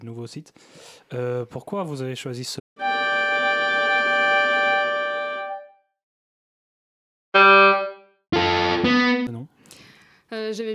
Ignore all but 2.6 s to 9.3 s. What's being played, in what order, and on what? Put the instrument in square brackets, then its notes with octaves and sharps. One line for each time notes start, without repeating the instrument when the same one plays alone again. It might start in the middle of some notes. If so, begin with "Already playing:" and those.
[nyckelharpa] D5 G5
[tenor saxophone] G3
[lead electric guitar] F4 A4
B3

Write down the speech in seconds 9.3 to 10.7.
nom? J'aimais